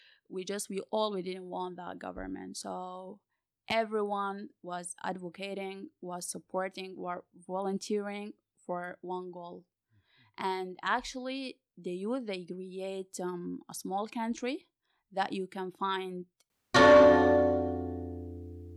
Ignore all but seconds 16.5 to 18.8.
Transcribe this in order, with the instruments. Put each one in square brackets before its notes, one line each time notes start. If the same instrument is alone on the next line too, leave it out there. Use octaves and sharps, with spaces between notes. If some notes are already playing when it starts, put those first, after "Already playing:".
[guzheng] F2 D4 F4 F#4